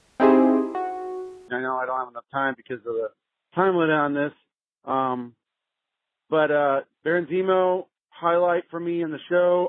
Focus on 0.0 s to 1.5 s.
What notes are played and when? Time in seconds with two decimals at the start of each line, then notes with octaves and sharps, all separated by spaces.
0.20 C4 D#4 E4 G4 G#4 C5
0.75 F#4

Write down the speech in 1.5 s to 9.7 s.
I know I don't have enough time because of the time limit on this. Um, but uh, Baron Zemo highlight for me in the show.